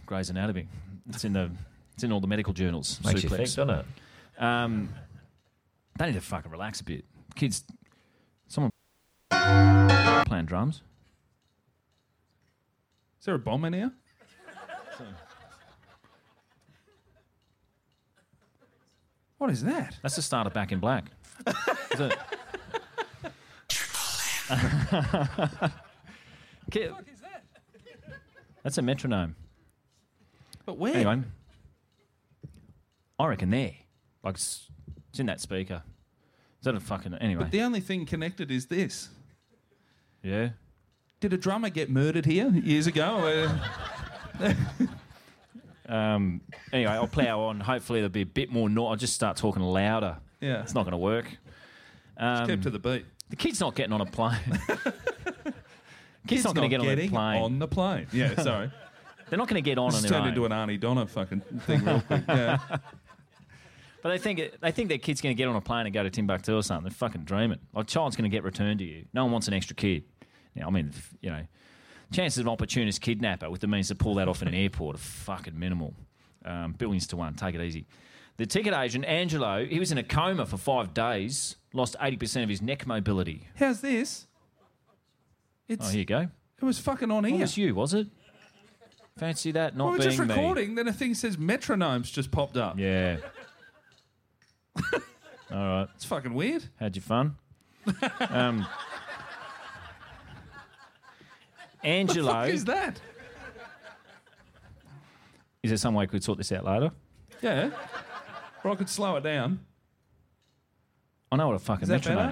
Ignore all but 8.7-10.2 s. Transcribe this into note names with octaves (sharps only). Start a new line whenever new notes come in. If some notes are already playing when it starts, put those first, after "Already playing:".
F4 F#4 F#5
G2
C#4 G#5 A5
D3 A#3 A4